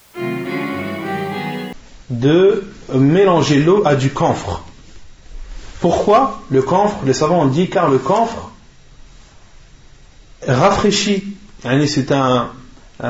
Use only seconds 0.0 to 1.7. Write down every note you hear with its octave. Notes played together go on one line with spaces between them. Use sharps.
C3 D#3 F#3 A3 F4
D3 F3 G#3 C#4 F4 F#4
G2 E3 G#3
G2 D#3 F#3 G4
D#3 F#3 B3 G#4